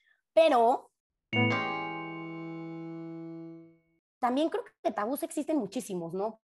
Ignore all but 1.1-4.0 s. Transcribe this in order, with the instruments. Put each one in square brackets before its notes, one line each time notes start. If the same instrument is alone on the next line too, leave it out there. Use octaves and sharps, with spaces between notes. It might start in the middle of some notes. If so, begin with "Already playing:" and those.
[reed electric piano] A2 B3 [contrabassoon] E3 [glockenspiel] C#7 F7
[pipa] G#3 C#4 G4 [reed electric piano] C6